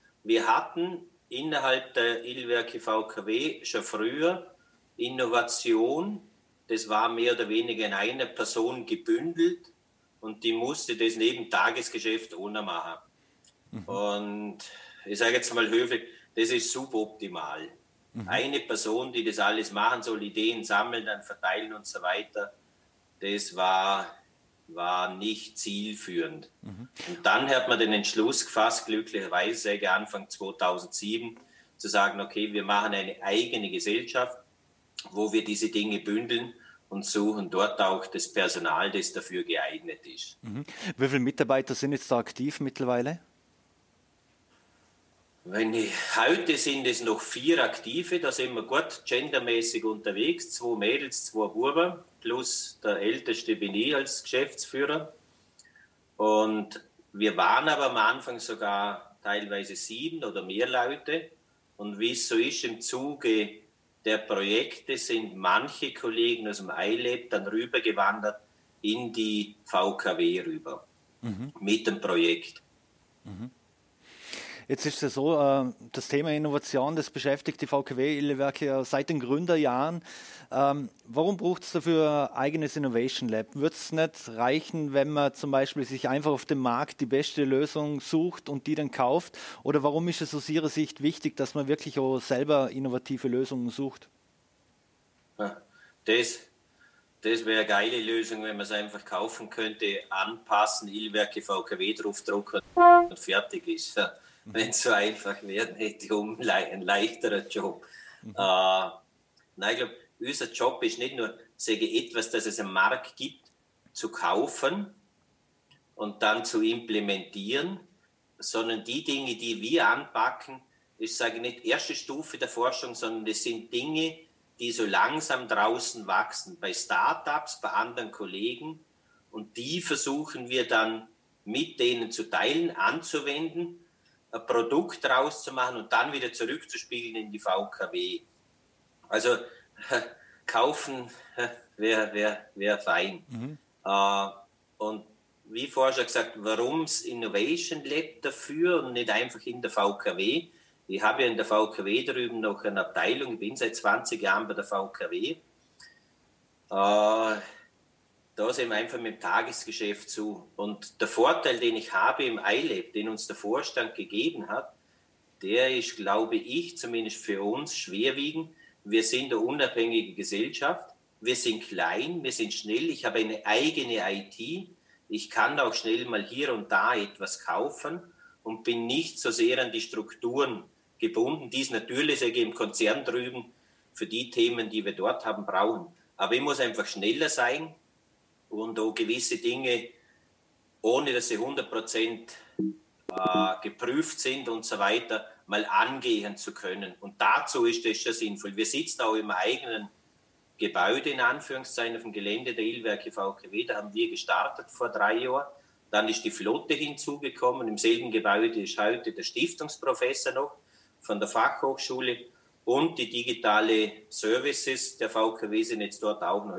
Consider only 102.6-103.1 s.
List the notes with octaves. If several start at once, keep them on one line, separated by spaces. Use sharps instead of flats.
F4